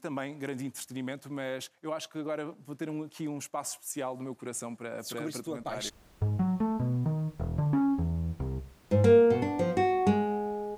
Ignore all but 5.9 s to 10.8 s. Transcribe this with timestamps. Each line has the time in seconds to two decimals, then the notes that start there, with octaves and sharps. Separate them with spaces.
6.22 G#2
6.39 F#3
6.60 A3
6.80 B2
7.06 D#3
7.40 E1
7.58 D3
7.73 C#4
7.98 E2
8.40 C2
8.91 G#2
9.04 A#3
9.30 B2
9.42 D4
9.59 F3
9.77 F#4
10.07 G#3